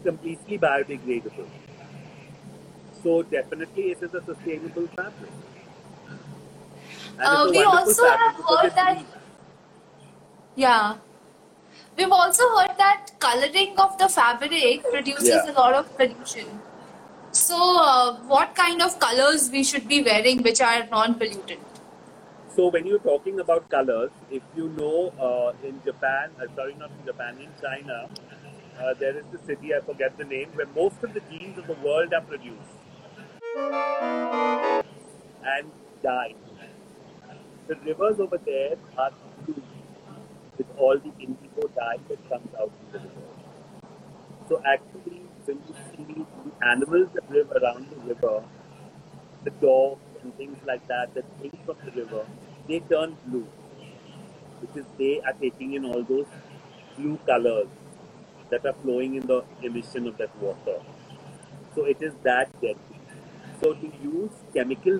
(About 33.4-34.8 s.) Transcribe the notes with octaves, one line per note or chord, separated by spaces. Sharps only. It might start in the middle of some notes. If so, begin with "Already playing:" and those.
A#4
C#4 D5
C#5 D5 F5 A5 D6 E6
B3 E4 D#5 F5
B3 D4 A#4 D5 C6 D#6
E4 G#4 B4 C#5 A5 A#5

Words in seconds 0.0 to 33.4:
completely biodegradable. So definitely it is a sustainable fabric. Uh, we also have heard that- Yeah. We've also heard that coloring of the fabric produces Yeah. a lot of pollution. So, uh, what kind of colors we should be wearing which are non-pollutant? So when you're talking about colors, if you know uh, in Japan, uh, sorry, not in Japan, in China, uh, there is the city, I forget the name, where most of the jeans of the world are produced